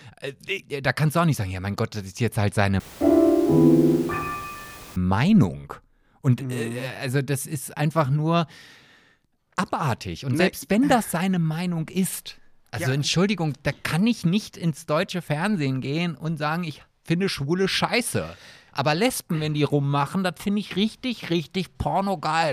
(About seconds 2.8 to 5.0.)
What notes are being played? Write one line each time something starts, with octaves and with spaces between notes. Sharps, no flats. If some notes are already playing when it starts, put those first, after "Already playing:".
D4 E4 F4 G4 E5
D#3 F3 B3 C4 E4 G#4
D6 A6 D#7